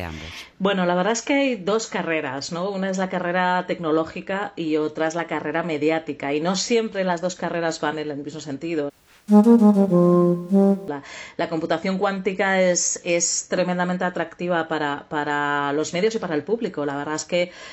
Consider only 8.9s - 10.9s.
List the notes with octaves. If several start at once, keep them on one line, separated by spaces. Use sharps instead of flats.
G#3
A#3
G#3
G3
F3
G3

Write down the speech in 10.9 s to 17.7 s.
La, computación cuántica es, es tremendamente atractiva para, para, los medios y para el público. La verdad es que